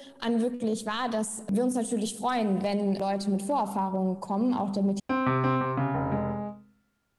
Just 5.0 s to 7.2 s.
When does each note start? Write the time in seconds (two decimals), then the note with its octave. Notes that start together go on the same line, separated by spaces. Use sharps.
5.09 C4
5.26 C3
5.44 C4
5.61 C3
5.77 C#3
5.94 F1
6.12 G#3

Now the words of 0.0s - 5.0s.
an wirklich wahr, dass wir uns natürlich freuen, wenn Leute mit Vorerfahrungen kommen, auch damit